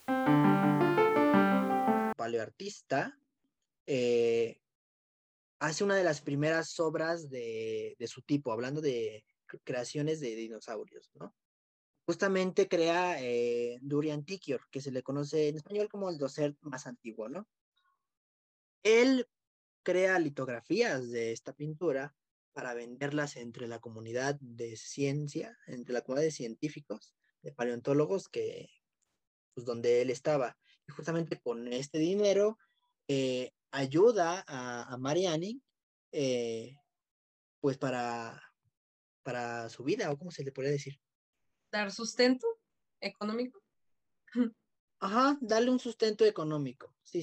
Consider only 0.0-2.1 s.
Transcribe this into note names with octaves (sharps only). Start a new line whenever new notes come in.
C4
D3
G3
D3
F4
A4
D4
G3
C4
G4
A3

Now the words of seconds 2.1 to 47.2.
paleoartista, eh, hace una de las primeras obras de, de, su tipo, hablando de creaciones de dinosaurios, ¿no? justamente crea eh, Durian Tikior, que se le conoce en español como el doser más antiguo, ¿no? Él crea litografías de esta pintura para venderlas entre la comunidad de ciencia, entre la comunidad de científicos, de paleontólogos, que, pues donde él estaba. Y justamente con este dinero eh, ayuda a, a Mariani, eh, pues para, para su vida, o cómo se le podría decir dar sustento económico. Ajá, darle un sustento económico. Sí,